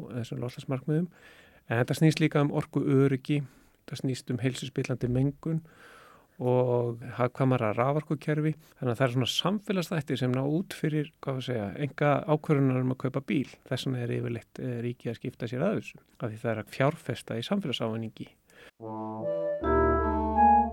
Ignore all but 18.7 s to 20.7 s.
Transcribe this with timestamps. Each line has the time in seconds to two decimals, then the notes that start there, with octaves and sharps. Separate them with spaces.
18.81 A2
19.21 E3 D5
19.61 D2 A#2 D#4 E4 G4
19.97 A3 D#4
20.35 A#3 G#5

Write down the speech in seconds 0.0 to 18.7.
þessum lofslagsmarkmiðum en þetta snýst líka um orku öryggi það snýst um heilsusbyllandi mengun og hafðkvamara rafarkukerfi þannig að það er svona samfélagsþættir sem ná út fyrir, hvað við segja, enga ákvörunar um að kaupa bíl, þess vegna er yfirleitt eh, ríki að skipta sér að þessu af því það er að fjárfesta í samfélagsávinningi